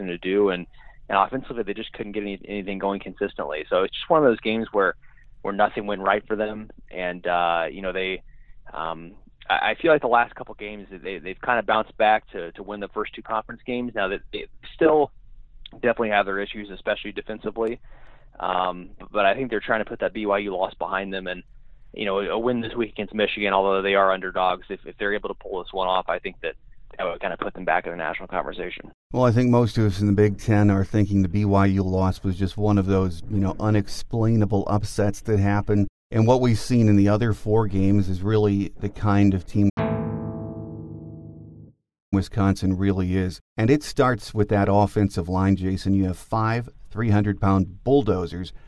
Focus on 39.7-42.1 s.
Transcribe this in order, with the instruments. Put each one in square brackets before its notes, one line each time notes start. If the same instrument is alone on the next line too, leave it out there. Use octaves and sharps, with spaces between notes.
[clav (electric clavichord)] G#1 D#2 A2 E3 A3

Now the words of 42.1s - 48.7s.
Wisconsin really is. And it starts with that offensive line, Jason. You have five 300 pound bulldozers.